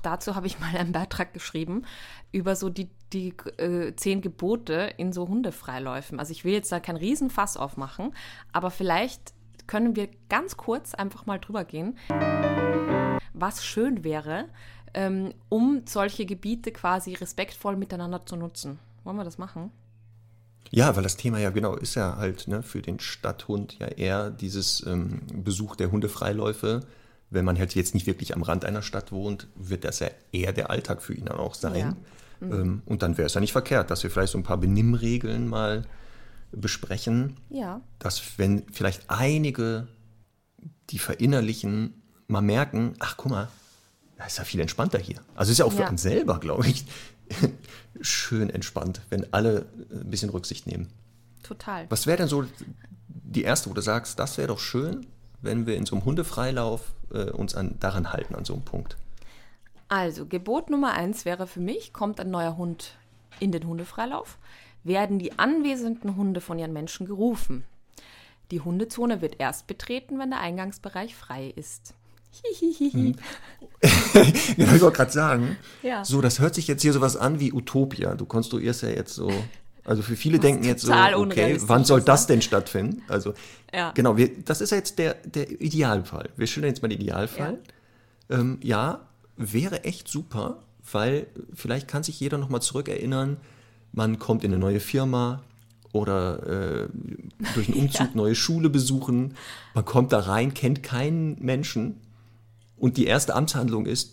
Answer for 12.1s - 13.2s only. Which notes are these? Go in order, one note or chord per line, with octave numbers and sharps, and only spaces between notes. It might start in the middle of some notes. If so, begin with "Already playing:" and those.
Already playing: G2 D#3 G3
D#5
D5
B4
D#4
F2 C3 G3 D4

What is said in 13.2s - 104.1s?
was schön wäre, ähm, um solche Gebiete quasi respektvoll miteinander zu nutzen. Wollen wir das machen? Ja, weil das Thema ja genau ist ja halt ne, für den Stadthund ja eher dieses ähm, Besuch der Hundefreiläufe. Wenn man halt jetzt nicht wirklich am Rand einer Stadt wohnt, wird das ja eher der Alltag für ihn dann auch sein. Ähm, und dann wäre es ja nicht verkehrt, dass wir vielleicht so ein paar Benimmregeln mal besprechen, Ja. dass wenn vielleicht einige, die verinnerlichen, mal merken, ach guck mal, da ist ja viel entspannter hier. Also ist ja auch für Ja. uns selber, glaube ich, schön entspannt, wenn alle äh, ein bisschen Rücksicht nehmen. Total. Was wäre denn so die erste, wo du sagst, das wäre doch schön, wenn wir in so einem Hundefreilauf äh, uns an, daran halten, an so einem Punkt? Also, Gebot Nummer eins wäre für mich, kommt ein neuer Hund in den Hundefreilauf, werden die anwesenden Hunde von ihren Menschen gerufen. Die Hundezone wird erst betreten, wenn der Eingangsbereich frei ist. Hihihihi. Genau, ich wollte gerade sagen, Ja. so, das hört sich jetzt hier sowas an wie Utopia. Du konstruierst ja jetzt so, also für viele denken jetzt so, okay, wann soll ist, ne? das denn stattfinden? Also, Ja. genau, wir, das ist ja jetzt der, der Idealfall. Wir schildern jetzt mal den Idealfall. Ähm, ja, wäre echt super, weil vielleicht kann sich jeder nochmal zurückerinnern, man kommt in eine neue Firma oder äh, durch einen Umzug neue Schule besuchen, man kommt da rein, kennt keinen Menschen und die erste Amtshandlung ist